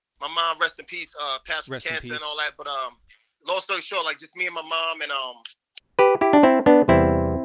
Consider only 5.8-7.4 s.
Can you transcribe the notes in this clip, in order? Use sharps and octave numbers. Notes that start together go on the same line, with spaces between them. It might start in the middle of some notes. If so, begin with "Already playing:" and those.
G4 B4
E4 G4
D4
C4 E4
B3 D4
E2 C3 G3 B3 C4 E4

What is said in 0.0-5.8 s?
My mom, rest in peace, uh, passed from cancer and all that. But um, long story short, like just me and my mom and um,